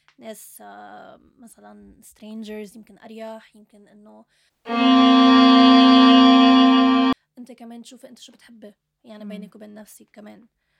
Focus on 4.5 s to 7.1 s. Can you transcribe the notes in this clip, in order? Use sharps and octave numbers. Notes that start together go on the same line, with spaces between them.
A#3 C4